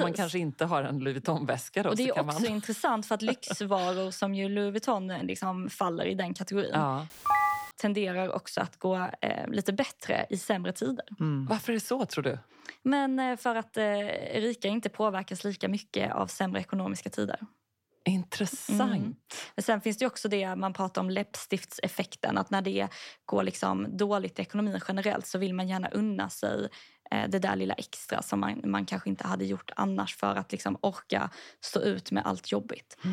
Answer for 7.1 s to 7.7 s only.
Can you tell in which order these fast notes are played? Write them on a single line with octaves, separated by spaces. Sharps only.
D6 G#5 B6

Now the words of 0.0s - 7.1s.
Om man kanske inte har en Louis Vuitton-väska då och det så är kan också man... intressant för att lyxvaror som ju Louis Vuitton liksom faller i den kategorin Ja.